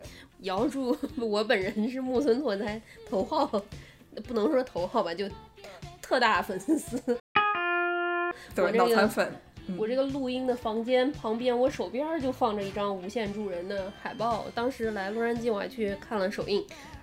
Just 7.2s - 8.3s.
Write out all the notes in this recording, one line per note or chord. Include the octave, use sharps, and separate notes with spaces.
G#4
F4